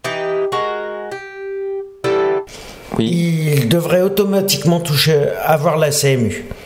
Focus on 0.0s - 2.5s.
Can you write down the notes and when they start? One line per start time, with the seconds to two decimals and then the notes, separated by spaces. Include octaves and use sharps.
0.04 E3 D#4 G4
0.52 G#3 F#4 A#4
1.12 G4
2.04 D3 E3 G3 A4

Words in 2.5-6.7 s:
ils devraient automatiquement toucher, avoir la CMU.